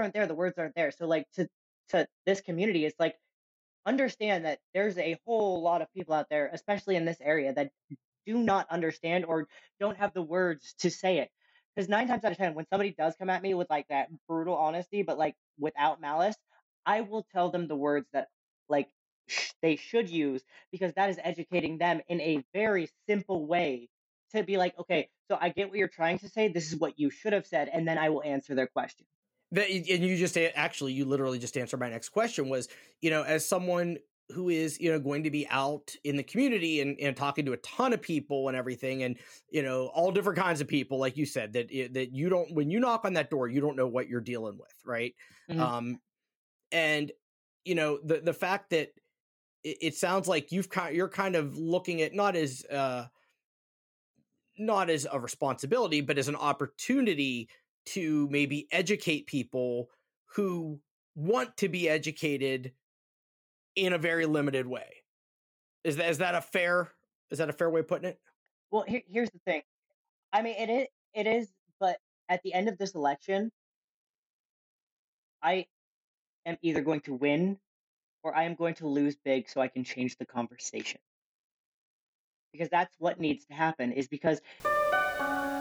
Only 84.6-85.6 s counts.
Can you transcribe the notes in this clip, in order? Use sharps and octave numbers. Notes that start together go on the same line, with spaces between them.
D5
F#5
C#4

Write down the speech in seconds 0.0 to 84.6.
aren't there, the words aren't there. So like to to this community is like understand that there's a whole lot of people out there, especially in this area, that do not understand or don't have the words to say it. Because nine times out of ten, when somebody does come at me with like that brutal honesty, but like without malice, I will tell them the words that like they should use because that is educating them in a very simple way to be like, okay, so I get what you're trying to say. This is what you should have said, and then I will answer their question. That, and you just actually, you literally just answered my next question was, you know, as someone who is you know going to be out in the community and, and talking to a ton of people and everything and you know all different kinds of people like you said that that you don't when you knock on that door you don't know what you're dealing with right mm-hmm. um and you know the the fact that it, it sounds like you've kind you're kind of looking at not as uh not as a responsibility but as an opportunity to maybe educate people who want to be educated in a very limited way. Is that is that a fair is that a fair way of putting it? Well, here, here's the thing. I mean, it is it is, but at the end of this election, I am either going to win or I am going to lose big so I can change the conversation. Because that's what needs to happen is because